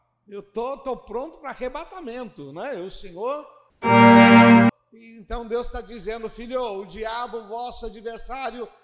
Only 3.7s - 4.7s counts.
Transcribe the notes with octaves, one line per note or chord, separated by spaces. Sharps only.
A#2 G3 A#3 A#4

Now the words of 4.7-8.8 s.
então Deus está dizendo, filho, o diabo, vosso adversário,